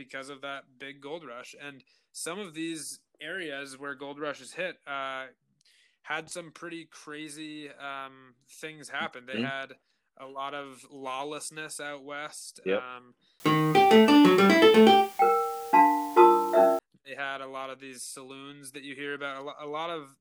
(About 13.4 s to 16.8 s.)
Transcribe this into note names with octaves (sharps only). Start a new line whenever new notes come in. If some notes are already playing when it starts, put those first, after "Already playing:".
D#3
G4
A3
D4
F#3
G3
E4
A4
A3
G4
A#4 G5
D4 F5 A5 C6
E4 F4 A#4 A5 C6 D#6
C#4 D#4 A#4 D5 E5